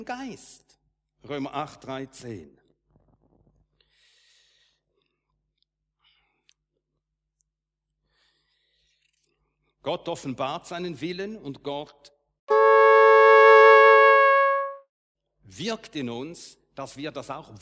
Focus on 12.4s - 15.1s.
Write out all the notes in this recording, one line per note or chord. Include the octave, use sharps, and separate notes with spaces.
A4 C#5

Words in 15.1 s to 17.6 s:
wirkt in uns, dass wir das auch